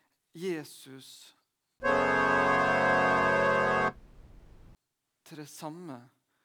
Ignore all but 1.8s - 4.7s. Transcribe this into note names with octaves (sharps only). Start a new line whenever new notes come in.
F#2 C#3 A3 B3 C5 C#5